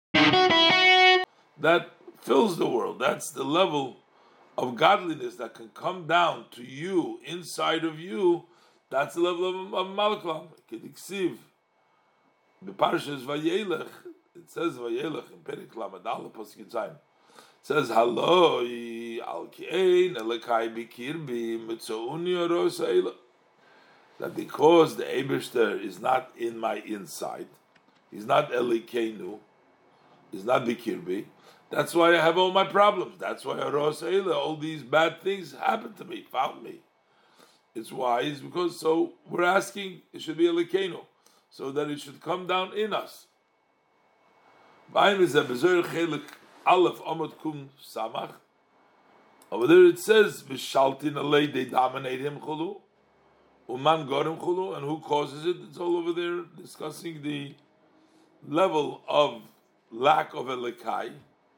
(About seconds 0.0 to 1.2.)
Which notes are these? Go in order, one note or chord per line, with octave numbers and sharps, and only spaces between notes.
D3 D#3
F#4
E4
F#4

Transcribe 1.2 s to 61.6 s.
that fills the world. That's the level of godliness that can come down to you, inside of you. That's the level of, of malekul Kediksiv. B'parshas Vayelech, it says Vayelech in Perik Lamadal, Pasuk Yitzayim says haloi al kein elekai bikirbi mitzouni oros that because the Eberster is not in my inside, he's not Elikenu, he's not Bikirbi, that's why I have all my problems. That's why Oros all these bad things happen to me, found me. It's it's because, so we're asking, it should be Elikenu, so that it should come down in us. Over there it says Vishaltin Alei they dominate him Chulu. Uman Gorim Chulu, and who causes it? It's all over there discussing the level of lack of Elikai.